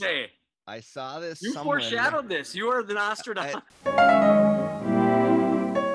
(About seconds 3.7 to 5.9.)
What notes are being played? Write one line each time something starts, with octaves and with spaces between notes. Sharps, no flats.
F#2 D#3 G#3 C#4 C#5
F5
E5
D#5
A#2 G3 C4 E4 G4
C#5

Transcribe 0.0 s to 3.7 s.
Say? I saw this. You somewhere. foreshadowed this. You are the Nostradamus.